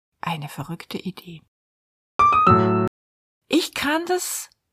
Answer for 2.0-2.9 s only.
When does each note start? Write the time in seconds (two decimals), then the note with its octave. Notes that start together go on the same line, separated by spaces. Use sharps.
2.19 D6
2.33 D#6
2.47 A2 F#3 E6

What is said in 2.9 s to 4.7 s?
Ich kann das